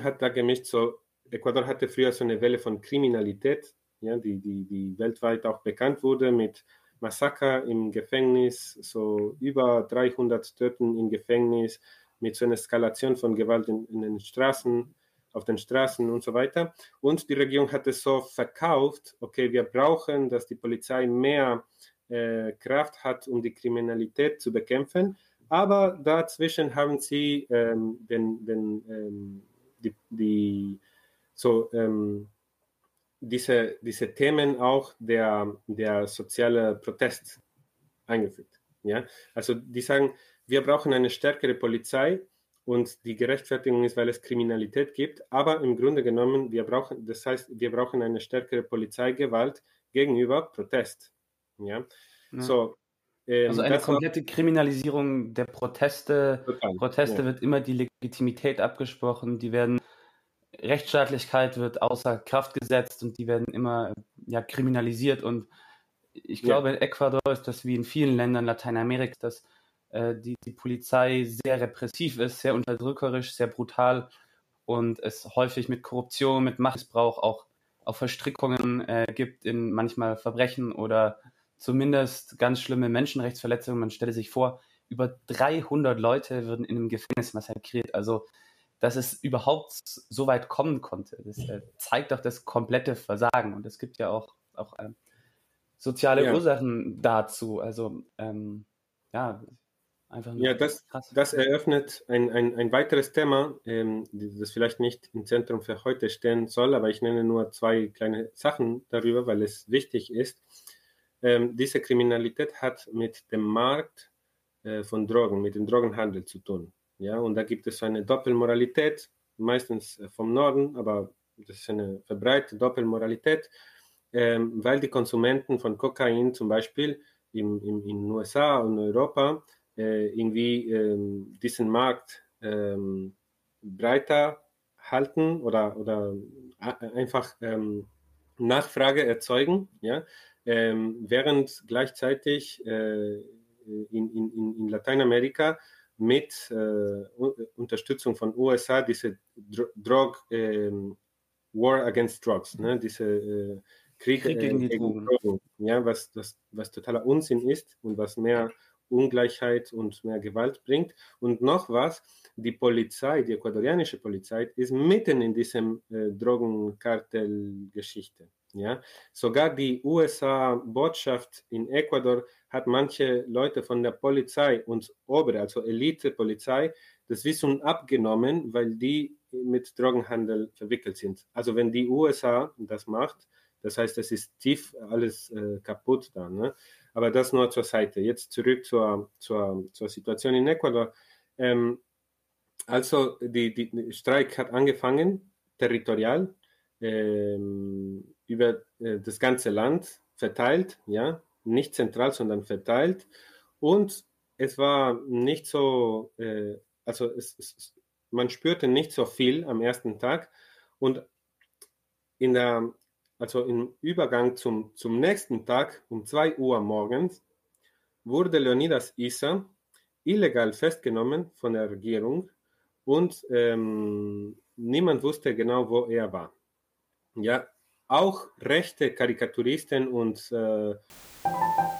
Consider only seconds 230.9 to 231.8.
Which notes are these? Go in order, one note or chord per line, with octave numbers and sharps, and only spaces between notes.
G5
B5
A5
G5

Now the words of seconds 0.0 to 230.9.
hat da gemischt, so Ecuador hatte früher so eine Welle von Kriminalität, ja, die, die, die weltweit auch bekannt wurde mit Massaker im Gefängnis, so über 300 Töten im Gefängnis mit so einer Eskalation von Gewalt in, in, den Straßen, auf den Straßen und so weiter. Und die Regierung hat es so verkauft, okay, wir brauchen, dass die Polizei mehr äh, Kraft hat, um die Kriminalität zu bekämpfen. Aber dazwischen haben sie ähm, den, den, ähm, die, die so ähm, diese, diese Themen auch der, der soziale Protest eingefügt. Ja? Also die sagen, wir brauchen eine stärkere Polizei und die Gerechtfertigung ist, weil es Kriminalität gibt, aber im Grunde genommen, wir brauchen, das heißt, wir brauchen eine stärkere Polizeigewalt gegenüber Protest. Ja? ja. So, ähm, also eine komplette Kriminalisierung der Proteste. Total, Proteste ja. wird immer die Legitimität abgesprochen, die werden Rechtsstaatlichkeit wird außer Kraft gesetzt und die werden immer ja, kriminalisiert. Und ich glaube, ja. in Ecuador ist das wie in vielen Ländern Lateinamerikas, dass äh, die, die Polizei sehr repressiv ist, sehr unterdrückerisch, sehr brutal und es häufig mit Korruption, mit Machtmissbrauch auch, auch Verstrickungen äh, gibt in manchmal Verbrechen oder zumindest ganz schlimme Menschenrechtsverletzungen. Man stelle sich vor, über 300 Leute würden in einem Gefängnis massakriert. Also dass es überhaupt so weit kommen konnte. Das äh, zeigt doch das komplette Versagen. Und es gibt ja auch, auch äh, soziale ja. Ursachen dazu. Also, ähm, ja, Einfach nur ja, das, krass. das eröffnet ein, ein, ein weiteres Thema, ähm, das vielleicht nicht im Zentrum für heute stehen soll, aber ich nenne nur zwei kleine Sachen darüber, weil es wichtig ist. Ähm, diese Kriminalität hat mit dem Markt äh, von Drogen, mit dem Drogenhandel zu tun. Ja, und da gibt es eine Doppelmoralität, meistens äh, vom Norden, aber das ist eine verbreitete Doppelmoralität, ähm, weil die Konsumenten von Kokain zum Beispiel im, im, in den USA und Europa äh, irgendwie ähm, diesen Markt ähm, breiter halten oder, oder einfach ähm, Nachfrage erzeugen, ja, ähm, während gleichzeitig äh, in, in, in Lateinamerika mit äh, Unterstützung von USA diese Drug ähm, War against Drugs, ne, diese äh, Krieg, Krieg, gegen, äh, gegen Drogen, ja, was, was, was totaler Unsinn ist und was mehr Ungleichheit und mehr Gewalt bringt. Und noch was, die Polizei, die ecuadorianische Polizei, ist mitten in diesem äh, Drogenkartellgeschichte. Ja, sogar die USA-Botschaft in Ecuador hat manche Leute von der Polizei und obere, also Elite-Polizei, das Wissen abgenommen, weil die mit Drogenhandel verwickelt sind. Also wenn die USA das macht, das heißt, es ist tief alles äh, kaputt dann. Ne? Aber das nur zur Seite. Jetzt zurück zur, zur, zur Situation in Ecuador. Ähm, also, die, die Streik hat angefangen, territorial, ähm, über äh, das ganze Land verteilt, ja, nicht zentral, sondern verteilt. Und es war nicht so, äh, also es, es, man spürte nicht so viel am ersten Tag. Und in der also im Übergang zum, zum nächsten Tag um 2 Uhr morgens, wurde Leonidas Issa illegal festgenommen von der Regierung und ähm, niemand wusste genau, wo er war. Ja, auch rechte Karikaturisten und äh,